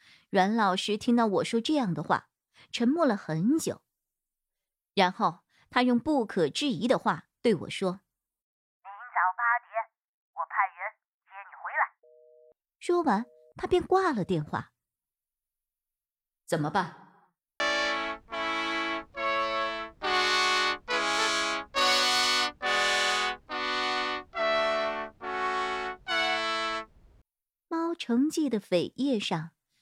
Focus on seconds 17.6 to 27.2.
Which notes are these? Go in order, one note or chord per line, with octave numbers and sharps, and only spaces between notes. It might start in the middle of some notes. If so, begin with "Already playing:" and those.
Already playing: A3 C#4 E4 D5
A3 C#4 E4
A3 E4 C#5
G#3 D4 F#4
G#3 C#4 E4 B4
A4
B3 D4 F#4 C#5
G#3 B3 F#4 D5
B3 D4 F#4
A3 D4 F#4 E5
A3 C#4 F#4
A3 E4 F#5